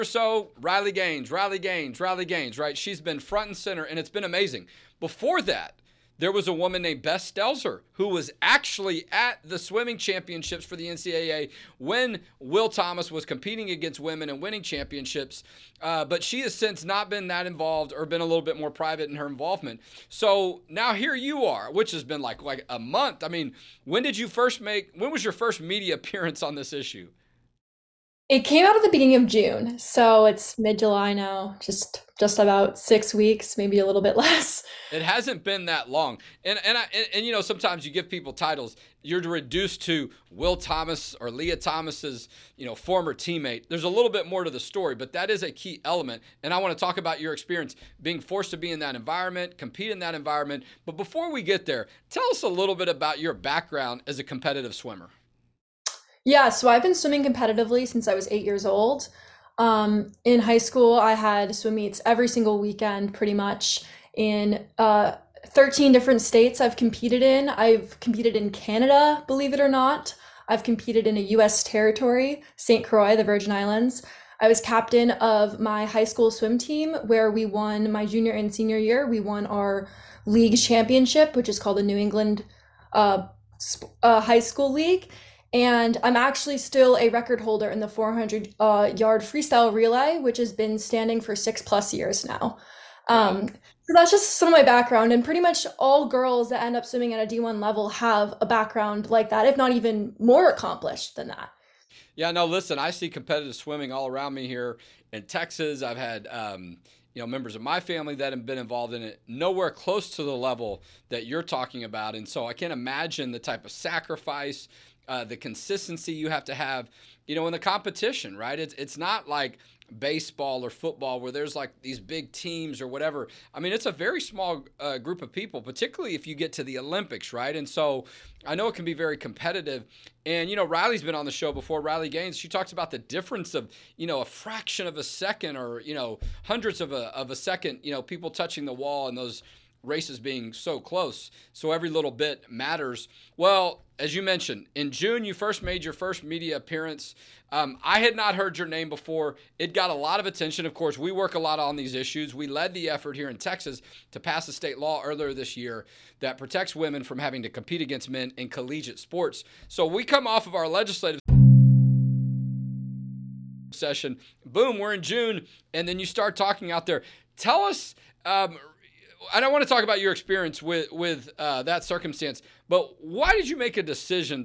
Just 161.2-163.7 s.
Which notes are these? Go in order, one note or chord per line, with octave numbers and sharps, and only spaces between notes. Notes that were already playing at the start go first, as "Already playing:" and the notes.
C3 G3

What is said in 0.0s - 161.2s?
so, Riley Gaines, Riley Gaines, Riley Gaines, right? She's been front and center, and it's been amazing. Before that, there was a woman named Beth Stelzer who was actually at the swimming championships for the NCAA when Will Thomas was competing against women and winning championships. Uh, but she has since not been that involved or been a little bit more private in her involvement. So now here you are, which has been like like a month. I mean, when did you first make? When was your first media appearance on this issue? It came out at the beginning of June, so it's mid-July now. Just just about six weeks, maybe a little bit less. It hasn't been that long, and and I, and, and, you know sometimes you give people titles. You're reduced to Will Thomas or Lia Thomas's you know former teammate. There's a little bit more to the story, but that is a key element. And I want to talk about your experience being forced to be in that environment, compete in that environment. But before we get there, tell us a little bit about your background as a competitive swimmer. Yeah, so I've been swimming competitively since I was eight years old. Um, in high school, I had swim meets every single weekend, pretty much in uh, 13 different states I've competed in. I've competed in Canada, believe it or not. I've competed in a US territory, St. Croix, the Virgin Islands. I was captain of my high school swim team where we won my junior and senior year. We won our league championship, which is called the New England uh, uh, High School League and I'm actually still a record holder in the 400 uh, yard freestyle relay, which has been standing for six plus years now. Um, so that's just some of my background, and pretty much all girls that end up swimming at a D1 level have a background like that, if not even more accomplished than that. Yeah, no, listen, I see competitive swimming all around me here in Texas. I've had, um, you know, members of my family that have been involved in it, nowhere close to the level that you're talking about. And so I can't imagine the type of sacrifice, uh, the consistency you have to have, you know, in the competition, right? It's it's not like baseball or football where there's like these big teams or whatever. I mean, it's a very small uh, group of people, particularly if you get to the Olympics, right? And so I know it can be very competitive. And, you know, Riley's been on the show before, Riley Gaines. She talks about the difference of, you know, a fraction of a second or, you know, hundreds of a, of a second, you know, people touching the wall and those races being so close. So every little bit matters. Well, as you mentioned, in June, you first made your first media appearance. Um, I had not heard your name before. It got a lot of attention. Of course, we work a lot on these issues. We led the effort here in Texas to pass a state law earlier this year that protects women from having to compete against men in collegiate sports. So we come off of our legislative